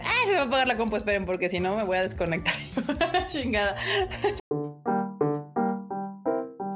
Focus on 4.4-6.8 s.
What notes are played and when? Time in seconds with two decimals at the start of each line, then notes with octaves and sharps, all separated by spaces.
4.51 D3
4.86 G3 A#3
5.21 D3
5.56 G3 A#3
5.90 G3
6.25 C4 E4 A#4
6.60 G3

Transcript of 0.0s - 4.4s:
¡Ay, se va a apagar la compu! Esperen, porque si no me voy a desconectar. Chingada.